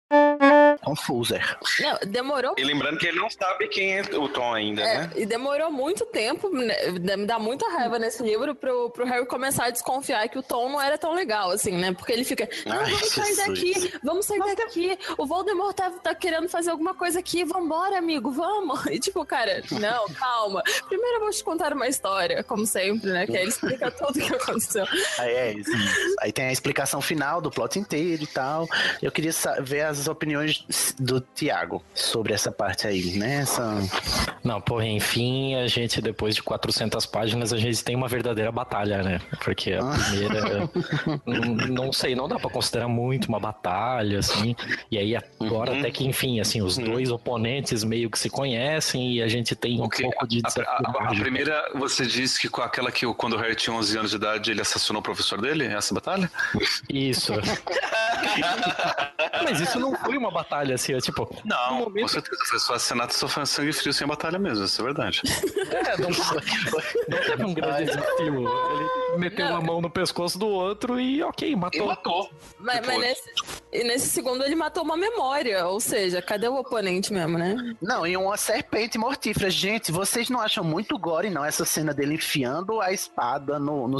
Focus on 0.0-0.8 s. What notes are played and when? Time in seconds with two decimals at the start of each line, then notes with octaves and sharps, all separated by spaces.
0.12 D4
0.41 C#4
0.50 D4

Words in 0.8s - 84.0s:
Confuser. Não, demorou. E lembrando que ele não sabe quem é o Tom ainda, é, né? E demorou muito tempo, né? me dá muita raiva nesse livro pro, pro Harry começar a desconfiar que o Tom não era tão legal, assim, né? Porque ele fica, não, Ai, vamos sair daqui, vamos sair Mas daqui, o Voldemort tá, tá querendo fazer alguma coisa aqui, vambora, amigo, vamos. E tipo, cara, não, calma. Primeiro eu vou te contar uma história, como sempre, né? Que aí ele explica tudo o que aconteceu. Aí é isso. Aí tem a explicação final do plot inteiro e tal. Eu queria ver as opiniões do Tiago sobre essa parte aí, né? Essa... Não, porra, enfim, a gente depois de 400 páginas a gente tem uma verdadeira batalha, né? Porque a ah. primeira, não, não, sei, não dá para considerar muito uma batalha, assim. E aí agora uhum. até que, enfim, assim, os uhum. dois oponentes meio que se conhecem e a gente tem um pouco de a, a, a, primeira, você disse que com aquela que quando o Harry tinha 11 anos de idade ele assassinou o professor dele? Essa batalha? Isso. Mas isso não foi uma batalha assim, é tipo. Não, momento- com certeza. Foi só assassinato foi sangue frio sem batalha mesmo, isso é verdade. É, não, não teve um grande desafio. Ele meteu uma mão no pescoço do outro e ok, E matou. matou. Mas, mas nesse, e nesse segundo ele matou uma memória, ou seja, cadê o oponente mesmo, né? Não, e uma serpente mortífera. Gente, vocês não acham muito gore, não, essa cena dele enfiando a espada no, no